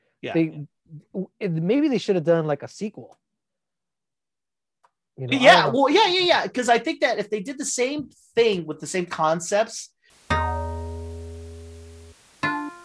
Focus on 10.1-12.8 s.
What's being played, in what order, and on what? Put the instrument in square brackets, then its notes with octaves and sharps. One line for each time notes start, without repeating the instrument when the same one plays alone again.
[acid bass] E2 [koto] D#4
[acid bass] D4 [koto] F4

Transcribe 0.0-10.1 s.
Yeah. They maybe they should have done like a sequel. You know, yeah, well, yeah, yeah, yeah. Because I think that if they did the same thing with the same concepts,